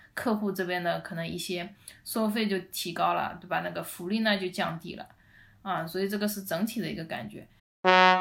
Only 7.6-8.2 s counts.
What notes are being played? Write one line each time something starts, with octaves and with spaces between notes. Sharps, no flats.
F#3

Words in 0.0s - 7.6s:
客户这边的可能一些收费就提高了，对吧？那个福利呢就降低了，啊，所以这个是整体的一个感觉。